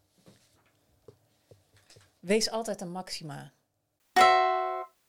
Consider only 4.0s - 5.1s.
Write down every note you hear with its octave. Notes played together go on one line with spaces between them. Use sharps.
F#4 C5 E5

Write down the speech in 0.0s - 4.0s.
wees altijd een Maxima.